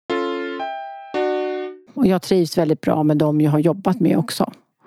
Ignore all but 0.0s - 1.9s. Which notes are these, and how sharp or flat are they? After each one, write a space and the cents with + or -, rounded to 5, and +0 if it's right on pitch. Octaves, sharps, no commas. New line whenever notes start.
C#4 -10 F4 +0 A4 +0
E5 -20 G5 +15
D4 +35 F#4 +0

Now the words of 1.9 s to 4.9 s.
Och jag trivs väldigt bra med de jag har jobbat med också.